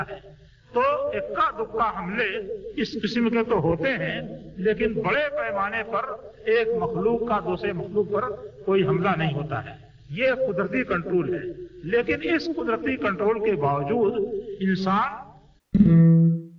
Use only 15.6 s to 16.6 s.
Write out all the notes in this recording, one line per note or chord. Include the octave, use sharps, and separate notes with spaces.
G3
G#3
E3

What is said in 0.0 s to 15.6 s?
ہے۔ تو اکا دکا حملے اس قسم کے تو ہوتے ہیں، لیکن بڑے پیمانے پر ایک مخلوق کا دوسرے مخلوق پر کوئی حملہ نہیں ہوتا ہے۔ یہ قدرتی کنٹرول ہے۔ لیکن اس قدرتی کنٹرول کے باوجود انسان